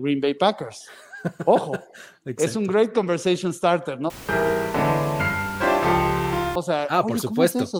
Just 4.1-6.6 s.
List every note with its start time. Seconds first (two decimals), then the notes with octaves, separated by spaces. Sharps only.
4.29 G#1 E3 G3 G#4 A#4 G6
4.74 D3 E3 G#3 B3 C#4 D4
5.19 G2 F6 C7
5.60 D4 E4 F4 G4 C5 C#5
5.82 C#2 F3 G#3 G4 A4
6.33 F4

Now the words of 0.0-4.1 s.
Green Bay Packers. Ojo, es un great conversation starter, ¿no?